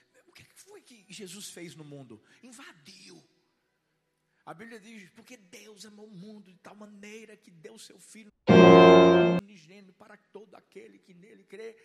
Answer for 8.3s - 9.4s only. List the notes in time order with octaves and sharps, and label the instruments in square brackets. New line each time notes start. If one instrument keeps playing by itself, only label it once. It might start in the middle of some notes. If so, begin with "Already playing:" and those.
[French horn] F#2 [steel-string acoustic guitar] F3 A#3 [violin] C5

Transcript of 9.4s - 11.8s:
unigênito para todo aquele que nele crê,